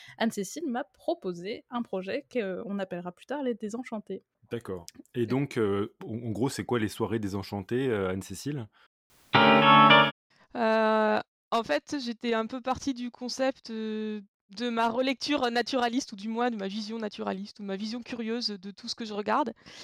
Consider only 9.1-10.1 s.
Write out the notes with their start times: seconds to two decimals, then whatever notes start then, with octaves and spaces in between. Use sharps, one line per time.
9.35 D3 A3 C#4 G4 A#4
9.62 A4 C#5
9.90 A#4 D5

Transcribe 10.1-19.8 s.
Euh, En fait, j'étais un peu partie du concept de ma relecture naturaliste, ou du moins de ma vision naturaliste, ou ma vision curieuse de tout ce que je regarde.